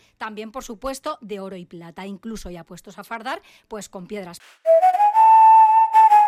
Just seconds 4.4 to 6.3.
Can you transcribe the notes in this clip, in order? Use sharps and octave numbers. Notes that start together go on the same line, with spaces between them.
E5
F#5
F#5
G#5
A5
A5
G#5